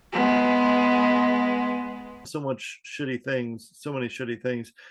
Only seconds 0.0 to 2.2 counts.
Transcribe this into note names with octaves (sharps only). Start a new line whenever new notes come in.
G#3 B3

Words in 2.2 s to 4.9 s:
so much shitty things, so many shitty things.